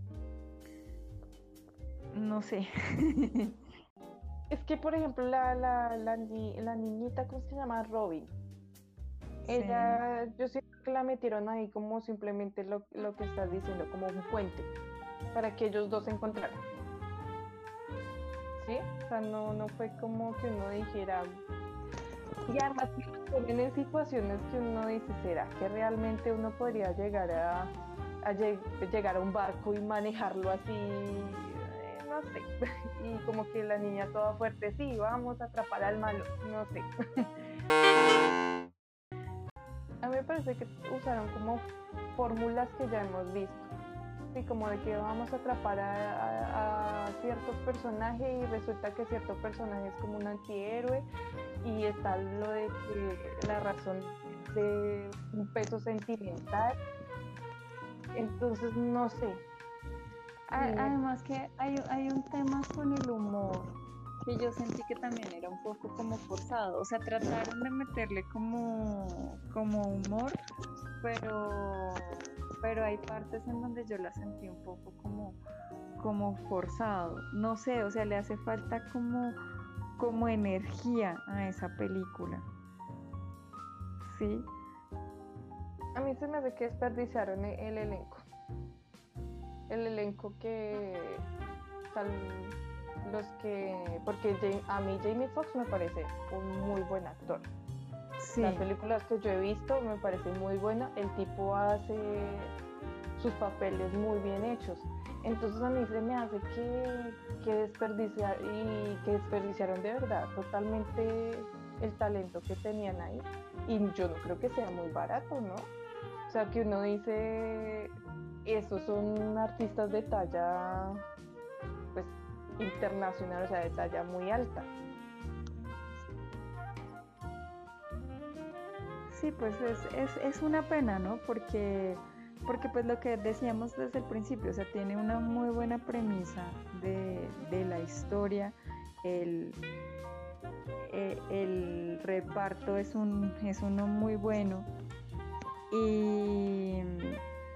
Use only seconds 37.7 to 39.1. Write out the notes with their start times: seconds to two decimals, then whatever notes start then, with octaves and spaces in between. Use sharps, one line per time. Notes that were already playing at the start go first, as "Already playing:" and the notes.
Already playing: D#3
37.83 G4
37.94 F2
38.07 A4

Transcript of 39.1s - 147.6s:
A mí me parece que usaron como fórmulas que ya hemos visto. Sí, como de que vamos a atrapar a, cierto personaje y resulta que cierto personaje es como un antihéroe y está lo de que la razón de un peso sentimental. Entonces, no sé, Además que hay, hay un tema con el humor que yo sentí que también era un poco como forzado. O sea, trataron de meterle como, como humor, pero, pero hay partes en donde yo la sentí un poco como, como forzado. No sé, o sea, le hace falta como, como energía a esa película. ¿Sí? A mí se me hace que desperdiciaron el elenco el elenco que tal los que porque a mí Jamie Foxx me parece un muy buen actor. Las películas que yo he visto me parecen muy buenas el tipo hace sus papeles muy bien hechos. Entonces a mí se me hace que, que desperdiciar y que desperdiciaron de verdad totalmente el talento que tenían ahí. Y yo no creo que sea muy barato no o sea que uno dice esos son artistas de talla pues internacional, o sea, de talla muy alta. Sí, pues es, una pena, ¿no? Porque, porque pues lo que decíamos desde el principio, o sea, tiene una muy buena premisa de, la historia, el, eh, el reparto es, un, es uno muy bueno y